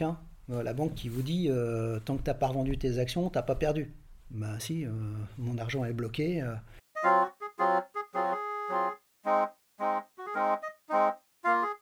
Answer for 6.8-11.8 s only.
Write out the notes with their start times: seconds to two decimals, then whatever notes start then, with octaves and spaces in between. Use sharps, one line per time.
6.96 D#5
7.03 F#3 C4 F4 F5
7.22 F#4
7.41 G#4
7.59 F#3 C4 F4 G#4
7.95 G#4
8.14 F#3 C4 F4 G#4
8.23 F#4
8.32 G#4
8.69 F#3 C4 F4
9.25 G#3 C4 D#4
9.79 G#3 C4 D#4
10.18 F#4
10.26 G#4
10.34 G#3 C4 D#4 A#4
10.63 D#5
10.89 G#3 C4 D#4
11.44 A#3 F4 F5
11.62 G#4